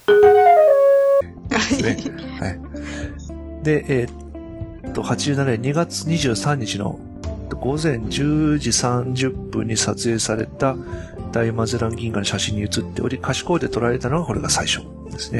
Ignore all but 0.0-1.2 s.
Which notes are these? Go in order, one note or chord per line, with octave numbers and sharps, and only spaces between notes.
G#4
G#4 F#5
F#5
F5
D#5
C#5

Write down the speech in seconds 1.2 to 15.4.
ですね。はい。で、えー、っと、87年2月23日の 午前10時30分に撮影された 大マゼラン銀河の写真に写っており、可視光で撮られたのがこれが最初ですね。